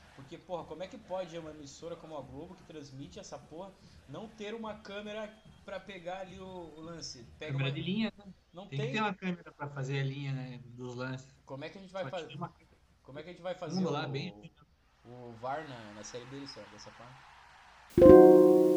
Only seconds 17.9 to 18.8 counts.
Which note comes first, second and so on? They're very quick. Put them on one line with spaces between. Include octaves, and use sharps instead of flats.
F4 C5 D#4 F#4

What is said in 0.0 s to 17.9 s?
Porque, porra, como é que pode uma emissora como a Globo que transmite essa porra não ter uma câmera pra pegar ali o, o lance? Pega Câmera uma- de linha, né? Não Tem, tem. que ter uma câmera pra fazer a linha né, dos lances. Como é que a gente vai Só fazer? uma Como é que a gente vai fazer fundo o, lá, bem. o VAR na, na série B dessa, dessa forma?